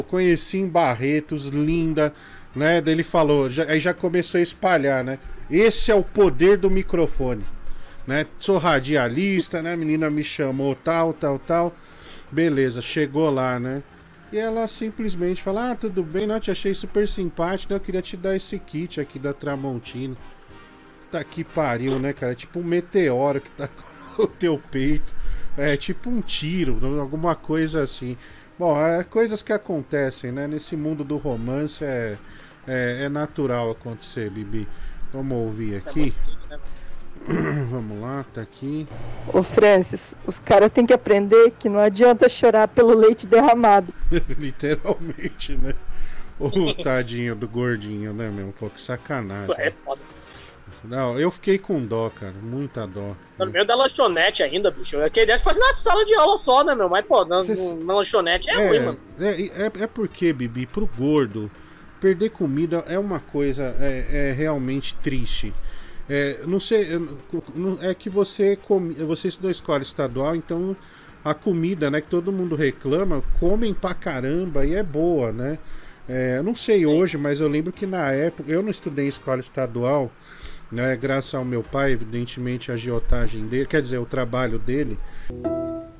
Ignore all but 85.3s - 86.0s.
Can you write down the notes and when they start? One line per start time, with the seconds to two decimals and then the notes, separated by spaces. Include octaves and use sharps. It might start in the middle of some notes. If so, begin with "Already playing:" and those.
Already playing: E2 B2 B3
85.44 E4 E5